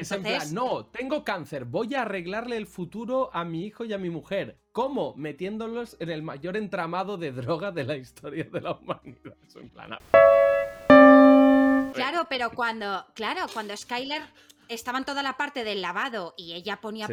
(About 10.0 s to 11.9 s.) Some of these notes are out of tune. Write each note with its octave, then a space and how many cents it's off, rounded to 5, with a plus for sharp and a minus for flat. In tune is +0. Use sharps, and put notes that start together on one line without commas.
C#5 +15 E5 +0
C4 +45 D5 +5